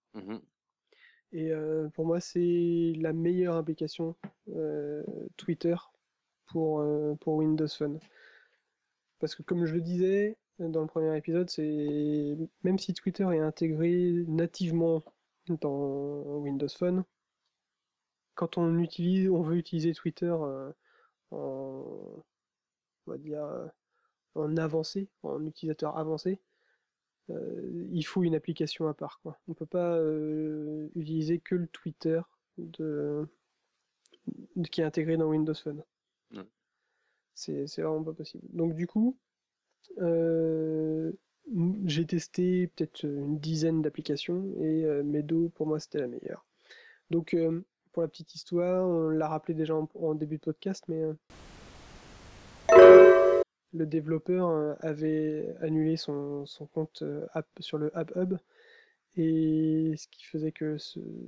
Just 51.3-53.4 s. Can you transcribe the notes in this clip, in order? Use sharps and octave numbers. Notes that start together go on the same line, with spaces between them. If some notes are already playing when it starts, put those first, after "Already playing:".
F#4 G#4 A#4 C#5 E5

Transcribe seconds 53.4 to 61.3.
le développeur avait annulé son, compte sur le App Hub et ce qui faisait que ce